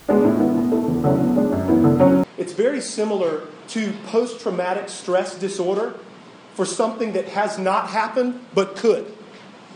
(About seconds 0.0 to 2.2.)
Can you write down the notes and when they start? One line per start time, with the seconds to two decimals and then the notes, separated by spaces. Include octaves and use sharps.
0.09 G#3 B3 D4
0.25 A2
0.40 E3 B3
0.57 B2
0.72 A3 E4
0.88 E2
1.04 D3 F#3 C#4 E4
1.20 B2
1.36 G#3 D4
1.52 F#2
1.68 E3 B3 E4
1.84 D3
2.00 F#3 C#4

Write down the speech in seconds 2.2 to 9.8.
It's very similar to post traumatic stress disorder for something that has not happened but could.